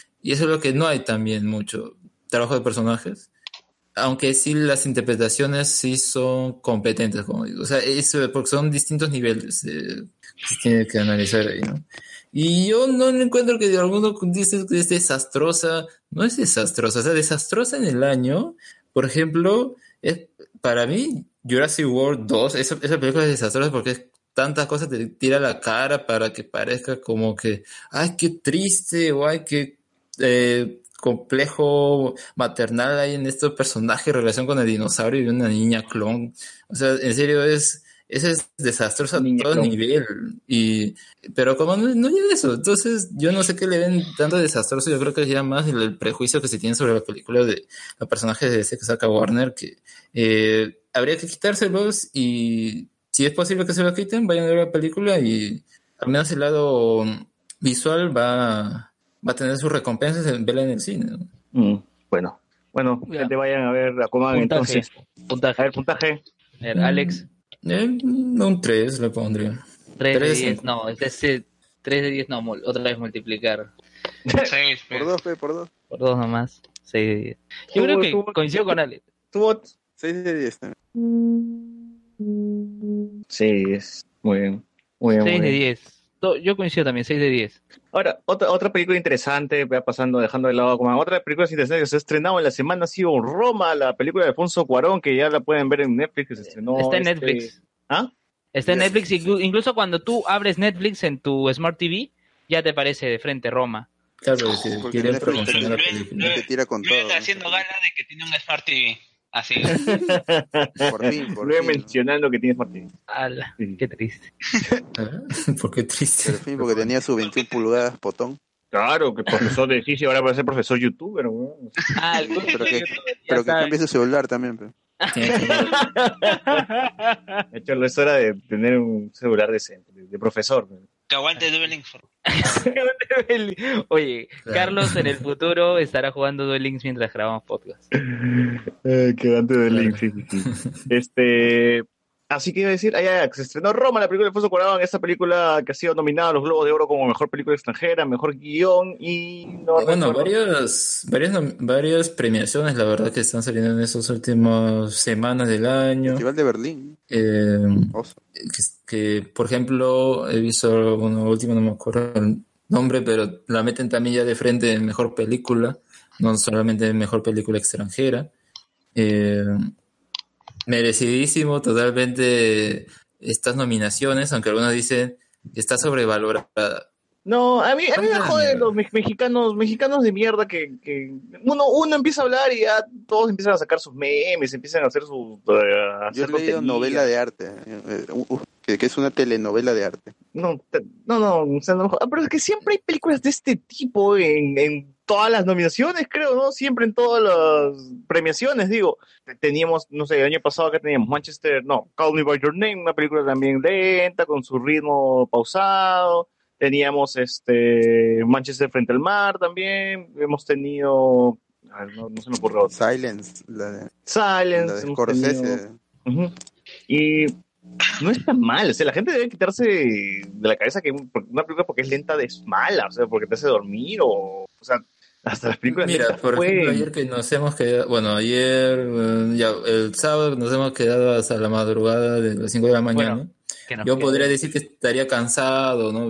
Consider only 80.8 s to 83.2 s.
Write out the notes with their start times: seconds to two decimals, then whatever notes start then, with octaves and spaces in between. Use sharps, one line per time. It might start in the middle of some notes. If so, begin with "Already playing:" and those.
80.96 A#3
82.19 G#3
82.81 G#3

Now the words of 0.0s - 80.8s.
Y eso es lo que no hay también mucho, trabajo de personajes aunque sí las interpretaciones sí son competentes, como digo. O sea, eso, porque son distintos niveles eh, que se tiene que analizar ahí, ¿no? Y yo no encuentro que alguno dice que es desastrosa. No es desastrosa, o sea, desastrosa en el año. Por ejemplo, es, para mí, Jurassic World 2, esa, esa película es desastrosa porque es tantas cosas te tira la cara para que parezca como que, ay, qué triste, o ay, qué eh, complejo maternal hay en estos personajes, relación con el dinosaurio y una niña clon. O sea, en serio es, eso es desastroso a todo clon. nivel. Y, pero como no, no llega eso, entonces yo no sé qué le ven tanto desastroso, yo creo que es ya más el, el prejuicio que se tiene sobre la película de los personajes de ese que saca Warner, que eh, habría que quitárselos y si es posible que se lo quiten, vayan a ver la película y al menos el lado visual va, va a tener sus recompensas en verla en el cine. ¿no? Mm, bueno, bueno, Ya. que te vayan a ver Aquaman Puntaje. entonces. A ver, puntaje. A ver, Alex, Eh, un 3 le pondría. 3 de Tres, 10. cinco. No, es ese 3 de 10, no, otra vez multiplicar. Seis, pe. Por dos, pe, por dos. Por dos nomás. 6 de 10. Yo Tuvo- creo que tuvo- coincido con Alex. ¿Tu voto? Seis de diez también.